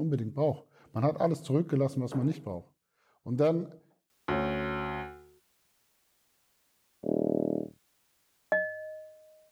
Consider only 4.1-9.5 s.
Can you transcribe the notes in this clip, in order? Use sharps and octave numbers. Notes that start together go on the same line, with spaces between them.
D2 C#4
D#1
D#5